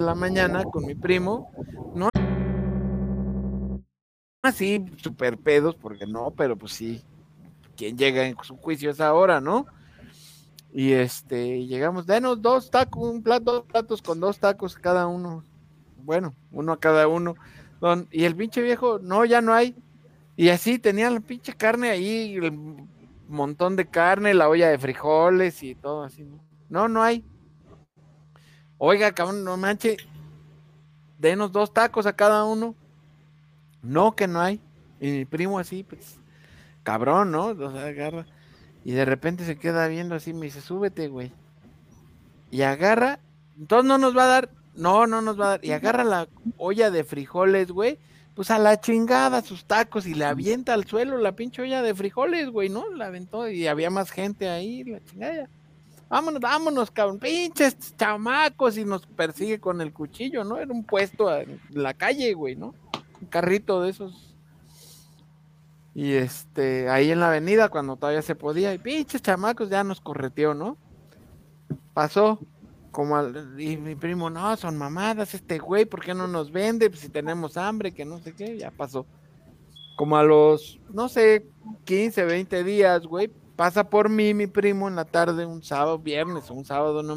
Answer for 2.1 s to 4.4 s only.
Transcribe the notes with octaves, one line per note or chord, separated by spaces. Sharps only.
C2 F#3 G3